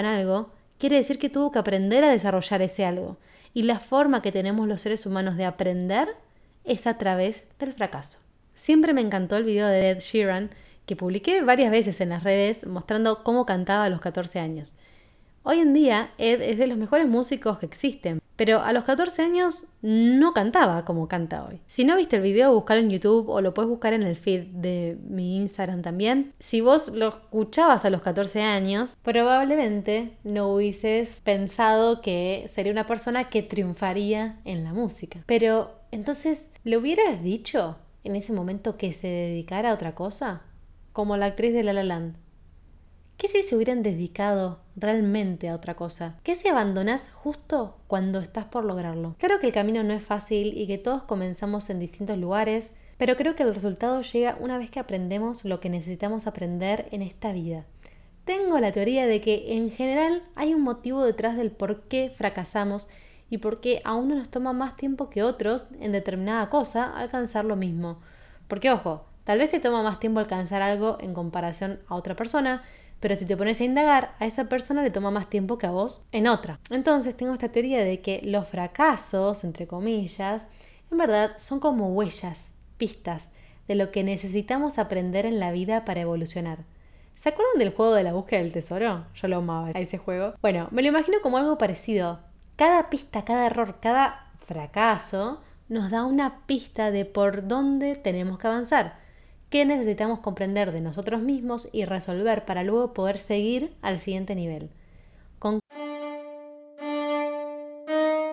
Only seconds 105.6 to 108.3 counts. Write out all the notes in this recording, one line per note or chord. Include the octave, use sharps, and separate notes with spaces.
D4
D4
D#4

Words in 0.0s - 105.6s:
en algo, quiere decir que tuvo que aprender a desarrollar ese algo, y la forma que tenemos los seres humanos de aprender es a través del fracaso. Siempre me encantó el video de Ed Sheeran, que publiqué varias veces en las redes mostrando cómo cantaba a los 14 años. Hoy en día Ed es de los mejores músicos que existen, pero a los 14 años no cantaba como canta hoy. Si no viste el video, búscalo en YouTube o lo puedes buscar en el feed de mi Instagram también. Si vos lo escuchabas a los 14 años, probablemente no hubieses pensado que sería una persona que triunfaría en la música. Pero entonces, ¿le hubieras dicho en ese momento que se dedicara a otra cosa? Como la actriz de La La Land. ¿Qué si se hubieran dedicado realmente a otra cosa? ¿Qué si abandonas justo cuando estás por lograrlo? Claro que el camino no es fácil y que todos comenzamos en distintos lugares, pero creo que el resultado llega una vez que aprendemos lo que necesitamos aprender en esta vida. Tengo la teoría de que en general hay un motivo detrás del por qué fracasamos y por qué a uno nos toma más tiempo que otros en determinada cosa alcanzar lo mismo. Porque ojo, tal vez te toma más tiempo alcanzar algo en comparación a otra persona, pero si te pones a indagar, a esa persona le toma más tiempo que a vos en otra. Entonces tengo esta teoría de que los fracasos, entre comillas, en verdad son como huellas, pistas de lo que necesitamos aprender en la vida para evolucionar. ¿Se acuerdan del juego de la búsqueda del tesoro? Yo lo amaba a ese juego. Bueno, me lo imagino como algo parecido. Cada pista, cada error, cada fracaso nos da una pista de por dónde tenemos que avanzar qué necesitamos comprender de nosotros mismos y resolver para luego poder seguir al siguiente nivel. Con